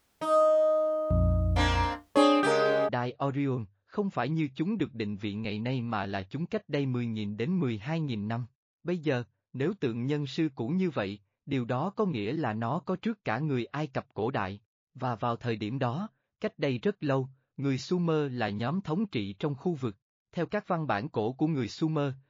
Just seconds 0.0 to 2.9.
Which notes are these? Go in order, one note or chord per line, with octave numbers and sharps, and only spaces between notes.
D#4
A#1 F2
A#3 C4 D4
C4 D4 G#4 C#5
C#3 G#3 G4 A#4 G6